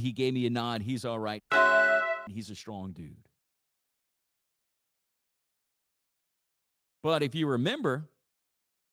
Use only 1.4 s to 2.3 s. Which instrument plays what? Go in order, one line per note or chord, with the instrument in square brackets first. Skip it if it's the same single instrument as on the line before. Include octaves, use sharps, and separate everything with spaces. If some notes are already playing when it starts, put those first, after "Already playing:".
[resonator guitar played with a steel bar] G#3 C#4 F#4 [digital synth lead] E5 [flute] F#6